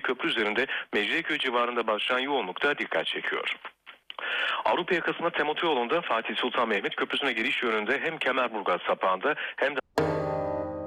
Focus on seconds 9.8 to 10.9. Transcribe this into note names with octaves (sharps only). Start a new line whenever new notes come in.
G#1 F2 D#3 D4 G4 D#5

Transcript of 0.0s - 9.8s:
köprü üzerinde Mecidiyeköy civarında başlayan yoğunlukta dikkat çekiyor. Avrupa yakasında Temotü yolunda Fatih Sultan Mehmet Köprüsü'ne giriş yönünde hem Kemerburgaz sapağında hem de